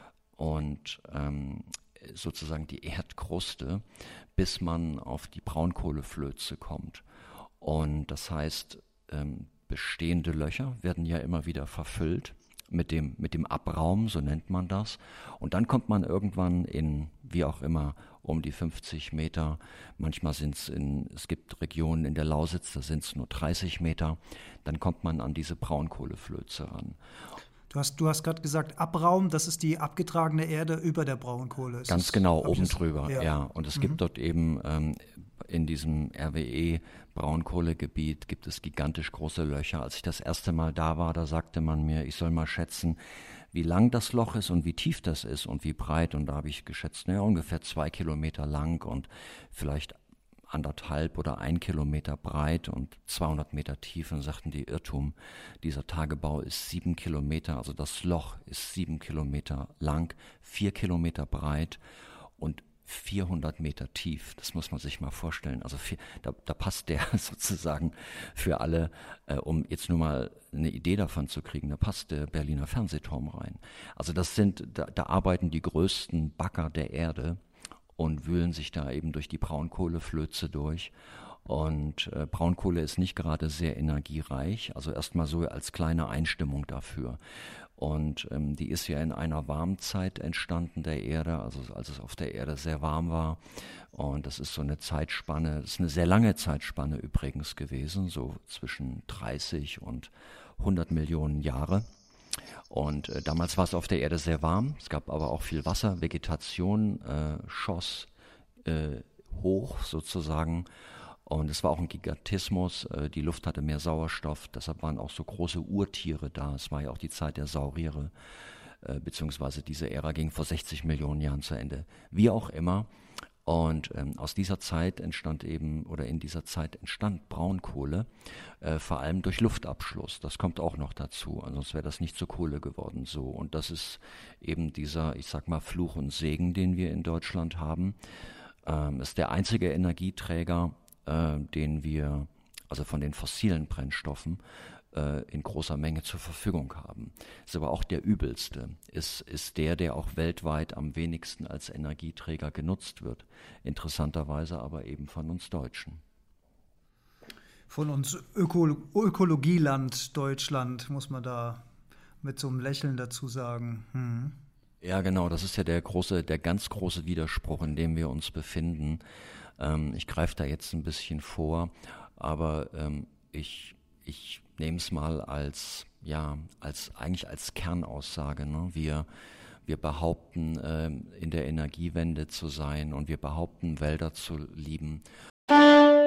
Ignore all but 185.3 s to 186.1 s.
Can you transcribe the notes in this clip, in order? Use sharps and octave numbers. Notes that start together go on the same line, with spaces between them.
D4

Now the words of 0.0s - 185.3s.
und ähm, sozusagen die Erdkruste, bis man auf die Braunkohleflöze kommt. Und das heißt, ähm, bestehende Löcher werden ja immer wieder verfüllt mit dem, mit dem Abraum, so nennt man das. Und dann kommt man irgendwann in, wie auch immer, um die 50 Meter. Manchmal sind es in, es gibt Regionen in der Lausitz, da sind es nur 30 Meter. Dann kommt man an diese Braunkohleflöze ran. Du hast, du hast gerade gesagt, Abraum, das ist die abgetragene Erde über der Braunkohle. Ist Ganz genau, oben drüber, ja. ja. Und es mhm. gibt dort eben ähm, in diesem RWE Braunkohlegebiet gibt es gigantisch große Löcher. Als ich das erste Mal da war, da sagte man mir, ich soll mal schätzen, wie lang das Loch ist und wie tief das ist und wie breit. Und da habe ich geschätzt, naja, ungefähr zwei Kilometer lang und vielleicht anderthalb oder ein Kilometer breit und 200 Meter tief und sagten die Irrtum, dieser Tagebau ist sieben Kilometer, also das Loch ist sieben Kilometer lang, vier Kilometer breit und 400 Meter tief. Das muss man sich mal vorstellen. Also vier, da, da passt der sozusagen für alle, äh, um jetzt nur mal eine Idee davon zu kriegen, da passt der Berliner Fernsehturm rein. Also das sind, da, da arbeiten die größten Bagger der Erde und wühlen sich da eben durch die Braunkohleflöze durch. Und äh, Braunkohle ist nicht gerade sehr energiereich, also erstmal so als kleine Einstimmung dafür. Und ähm, die ist ja in einer Warmzeit entstanden der Erde, also als es auf der Erde sehr warm war. Und das ist so eine Zeitspanne, das ist eine sehr lange Zeitspanne übrigens gewesen, so zwischen 30 und 100 Millionen Jahre. Und äh, damals war es auf der Erde sehr warm, es gab aber auch viel Wasser, Vegetation äh, schoss äh, hoch sozusagen. Und es war auch ein Gigantismus. Äh, die Luft hatte mehr Sauerstoff, deshalb waren auch so große Urtiere da. Es war ja auch die Zeit der Sauriere, äh, beziehungsweise diese Ära ging vor 60 Millionen Jahren zu Ende. Wie auch immer. Und ähm, aus dieser Zeit entstand eben, oder in dieser Zeit entstand Braunkohle, äh, vor allem durch Luftabschluss. Das kommt auch noch dazu, sonst wäre das nicht zur Kohle geworden so. Und das ist eben dieser, ich sag mal, Fluch und Segen, den wir in Deutschland haben. Ähm, ist der einzige Energieträger, äh, den wir, also von den fossilen Brennstoffen, in großer Menge zur Verfügung haben. Ist aber auch der übelste, ist, ist der, der auch weltweit am wenigsten als Energieträger genutzt wird. Interessanterweise aber eben von uns Deutschen. Von uns Öko Ökologieland Deutschland, muss man da mit so einem Lächeln dazu sagen. Hm. Ja, genau, das ist ja der große, der ganz große Widerspruch, in dem wir uns befinden. Ähm, ich greife da jetzt ein bisschen vor, aber ähm, ich, ich nehme es mal als, ja, als, eigentlich als Kernaussage. Ne? Wir, wir behaupten, ähm, in der Energiewende zu sein und wir behaupten, Wälder zu lieben